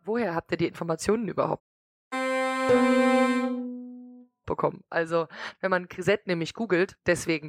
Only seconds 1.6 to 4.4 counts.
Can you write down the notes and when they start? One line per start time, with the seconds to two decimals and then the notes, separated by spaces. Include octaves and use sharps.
2.13 C4
2.69 B3